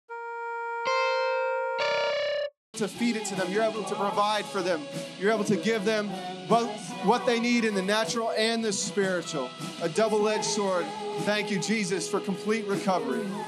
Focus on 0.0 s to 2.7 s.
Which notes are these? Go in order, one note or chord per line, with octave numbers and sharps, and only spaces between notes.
A#4
C5
C#5 D5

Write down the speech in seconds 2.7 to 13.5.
to feed it to them. You're able to provide for them. You're able to give them both what they need in the natural and the spiritual. A double edged sword. Thank you, Jesus, for complete recovery,